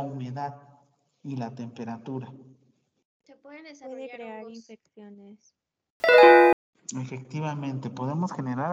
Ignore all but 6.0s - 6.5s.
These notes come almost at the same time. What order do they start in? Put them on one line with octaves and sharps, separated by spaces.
E5 B4 D#5 G#5 F4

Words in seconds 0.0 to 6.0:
humedad y la temperatura. Se pueden Puede desarrollar crear hongos. infecciones.